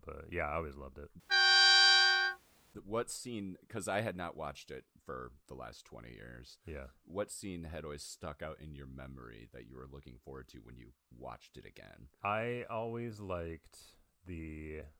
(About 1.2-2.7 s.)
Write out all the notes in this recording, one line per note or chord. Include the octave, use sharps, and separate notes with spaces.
F#4 G5